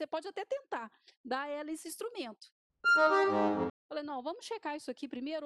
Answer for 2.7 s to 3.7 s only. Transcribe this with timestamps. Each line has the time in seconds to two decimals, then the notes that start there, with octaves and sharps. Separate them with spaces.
2.85 F6
2.97 D#4
3.10 G4
3.27 G#2
3.52 F2